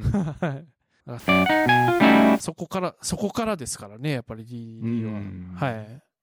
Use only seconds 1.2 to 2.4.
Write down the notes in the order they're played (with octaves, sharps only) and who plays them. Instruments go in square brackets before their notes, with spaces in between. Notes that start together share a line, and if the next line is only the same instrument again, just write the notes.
[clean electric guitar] F#2 D5
D#4 F#5
B2 G#5
F4
G3 A3 C#4 D#4 E4 F#4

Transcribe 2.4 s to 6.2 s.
そこから、そこからですからね、やっぱり DD は。うんはい。